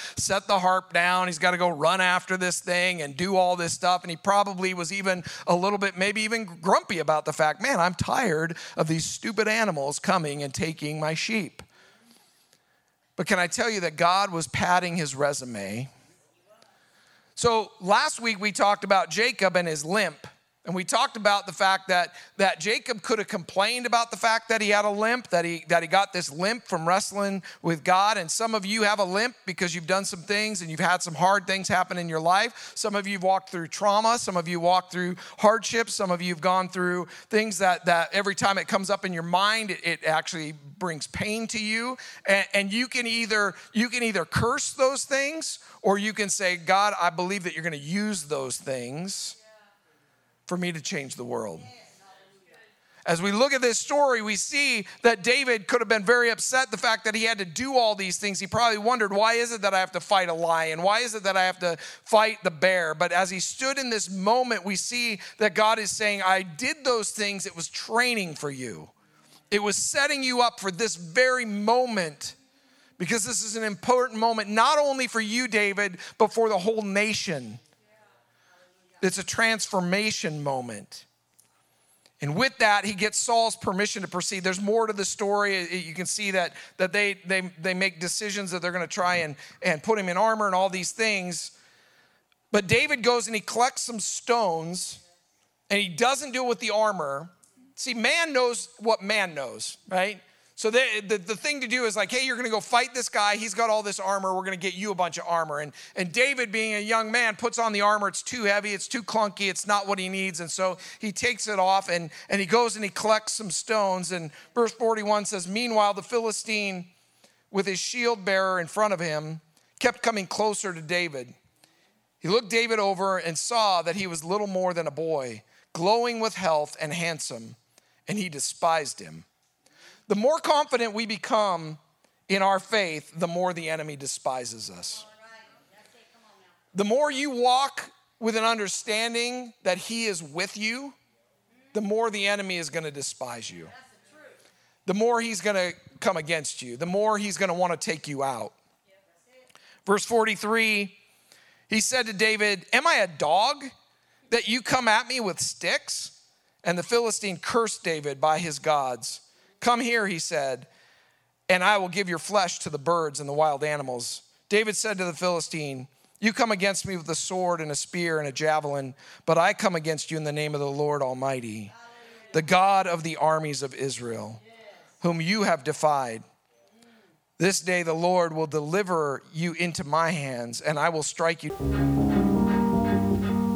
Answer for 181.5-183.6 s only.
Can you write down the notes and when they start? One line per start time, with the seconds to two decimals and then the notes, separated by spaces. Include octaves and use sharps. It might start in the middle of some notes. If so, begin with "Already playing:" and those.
Already playing: G4
181.60 C#2
181.78 C#3
181.97 G#2
182.16 G3
182.35 A#3
182.53 A#3
182.73 G2
182.92 G3
183.11 G3
183.29 A#3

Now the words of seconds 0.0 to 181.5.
to set the harp down. He's got to go run after this thing and do all this stuff. And he probably was even a little bit maybe even grumpy about the fact man i'm tired of these stupid animals coming and taking my sheep but can I tell you that God was padding his resume? So last week we talked about Jacob and his limp. And we talked about the fact that, that Jacob could have complained about the fact that he had a limp, that he, that he got this limp from wrestling with God. And some of you have a limp because you've done some things and you've had some hard things happen in your life. Some of you have walked through trauma. Some of you walked through hardships. Some of you have gone through things that, that every time it comes up in your mind, it, it actually brings pain to you. And, and you, can either, you can either curse those things or you can say, God, I believe that you're going to use those things for me to change the world. As we look at this story, we see that David could have been very upset the fact that he had to do all these things. He probably wondered, why is it that I have to fight a lion? Why is it that I have to fight the bear? But as he stood in this moment, we see that God is saying, I did those things. It was training for you, it was setting you up for this very moment because this is an important moment, not only for you, David, but for the whole nation. It's a transformation moment. And with that, he gets Saul's permission to proceed. There's more to the story. You can see that, that they, they, they make decisions that they're going to try and, and put him in armor and all these things. But David goes and he collects some stones and he doesn't do it with the armor. See, man knows what man knows, right? So they, the, the thing to do is like, hey, you're going to go fight this guy. He's got all this armor. We're going to get you a bunch of armor. And, and David, being a young man, puts on the armor. It's too heavy. It's too clunky. It's not what he needs. And so he takes it off and, and he goes and he collects some stones. And verse 41 says, Meanwhile, the Philistine, with his shield bearer in front of him, kept coming closer to David. He looked David over and saw that he was little more than a boy, glowing with health and handsome, and he despised him. The more confident we become in our faith, the more the enemy despises us. The more you walk with an understanding that he is with you, the more the enemy is going to despise you. The more he's going to come against you, the more he's going to want to take you out. Verse 43, he said to David, Am I a dog that you come at me with sticks? And the Philistine cursed David by his gods. Come here, he said, and I will give your flesh to the birds and the wild animals. David said to the Philistine, You come against me with a sword and a spear and a javelin, but I come against you in the name of the Lord Almighty, the God of the armies of Israel, whom you have defied. This day the Lord will deliver you into my hands, and I will strike you